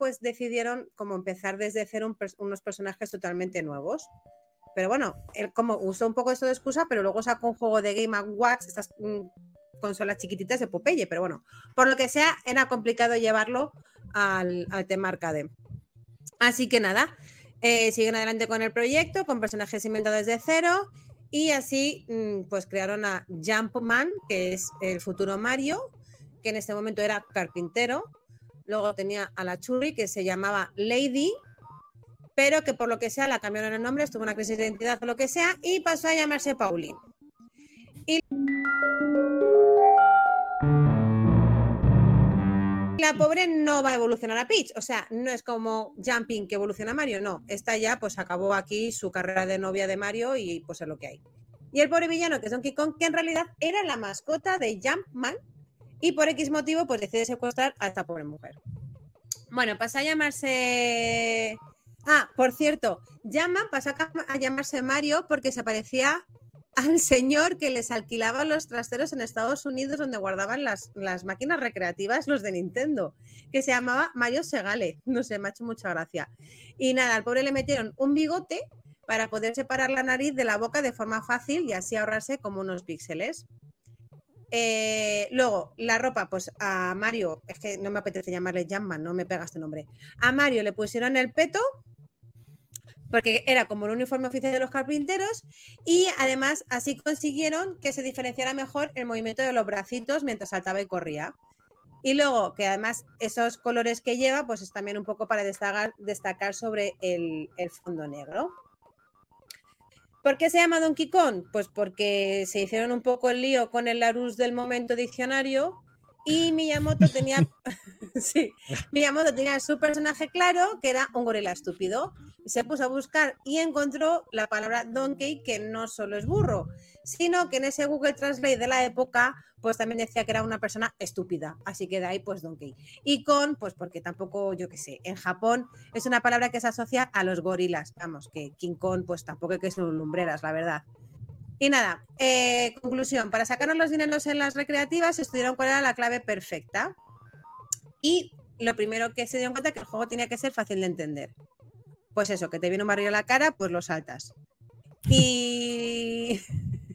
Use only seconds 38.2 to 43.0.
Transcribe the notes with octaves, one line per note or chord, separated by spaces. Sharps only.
C#4
B6
F6
D5
D4
C#5
G#4
F5
G5
F6
F#5
D3
A2
C2 A#2 F3
C2 A#2 D3 F#3
G2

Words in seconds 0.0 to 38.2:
pues decidieron como empezar desde cero unos personajes totalmente nuevos. Pero bueno, él como usó un poco esto de excusa, pero luego sacó un juego de Game Watch, estas mm, consolas chiquititas de Popeye, pero bueno, por lo que sea, era complicado llevarlo al, al tema arcade. Así que nada, eh, siguen adelante con el proyecto, con personajes inventados de cero, y así mm, pues crearon a Jumpman, que es el futuro Mario, que en este momento era carpintero. Luego tenía a la Churri, que se llamaba Lady, pero que por lo que sea la cambiaron el nombre, estuvo una crisis de identidad o lo que sea, y pasó a llamarse Pauline. Y